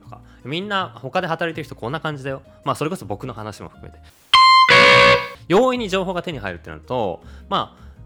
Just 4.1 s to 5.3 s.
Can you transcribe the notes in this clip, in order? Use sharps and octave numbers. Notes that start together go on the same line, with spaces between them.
C6
B4 C#5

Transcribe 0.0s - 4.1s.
とか、みんな他で働いてる人こんな感じだよ。まあ、それこそ僕の話も含めて。